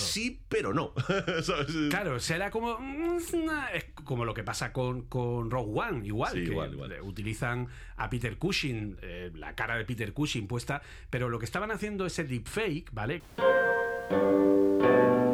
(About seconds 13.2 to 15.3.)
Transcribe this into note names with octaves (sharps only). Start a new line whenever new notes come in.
A#3 C5
G2 D4
B2 A3